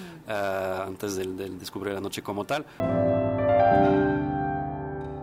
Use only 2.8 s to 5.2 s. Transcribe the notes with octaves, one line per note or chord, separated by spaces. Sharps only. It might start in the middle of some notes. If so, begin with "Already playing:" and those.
Already playing: A1 G2 F3 C4 E4 E5
D5
D5
F5
G5
D2 C3 G3 D4